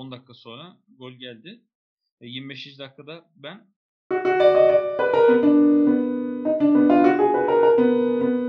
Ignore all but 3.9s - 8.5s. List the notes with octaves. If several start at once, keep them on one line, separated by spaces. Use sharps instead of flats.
F#4
F#4
D5
D#5
D5
B4
A#4
B3
D4
B3
D#4
D4
B3
F4
F#4
G#4
B4
A#4
A#4
B3
B3